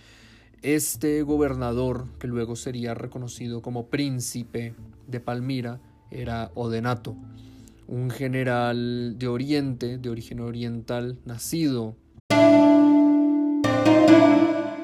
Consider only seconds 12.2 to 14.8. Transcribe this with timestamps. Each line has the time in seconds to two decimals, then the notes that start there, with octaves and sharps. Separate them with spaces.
12.30 D4 E4
13.64 C4 D4
13.86 D#4 F4
14.08 D4 E4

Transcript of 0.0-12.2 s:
Este gobernador, que luego sería reconocido como príncipe de Palmira, era Odenato, un general de Oriente, de origen oriental, nacido